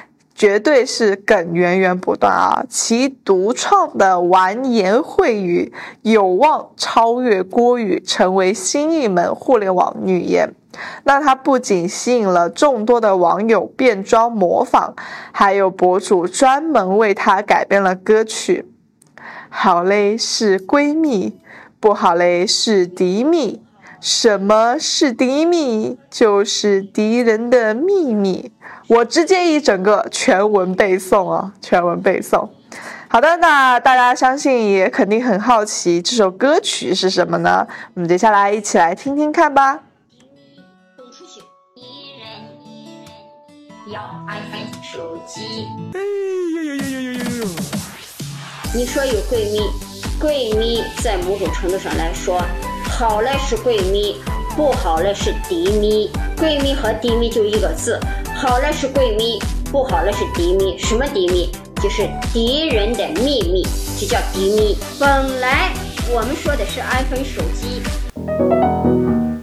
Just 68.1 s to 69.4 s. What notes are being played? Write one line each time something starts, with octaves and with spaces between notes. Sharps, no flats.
E1
D#5
E2 B2 F#3 C#5
E5
E1 F#5
E2 B2 F#3
D#2